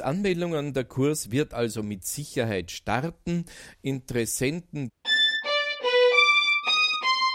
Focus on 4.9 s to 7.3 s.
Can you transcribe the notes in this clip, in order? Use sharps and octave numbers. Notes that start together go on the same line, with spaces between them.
A6
D5
B4
D6
D#6
C6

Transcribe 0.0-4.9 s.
Anmeldungen. Der Kurs wird also mit Sicherheit starten. Interessenten